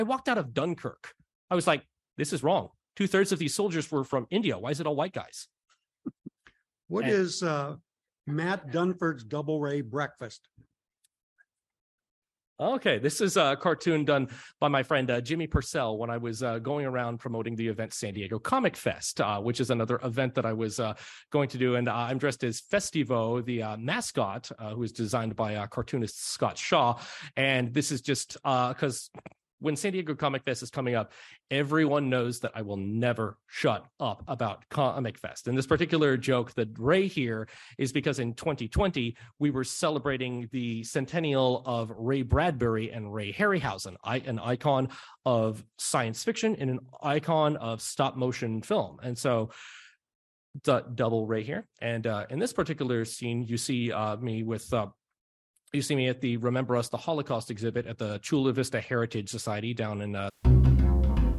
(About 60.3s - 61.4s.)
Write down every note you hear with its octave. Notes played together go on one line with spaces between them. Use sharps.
C2 B2 C#4
C#3 C4
F2
C#2
A1 E2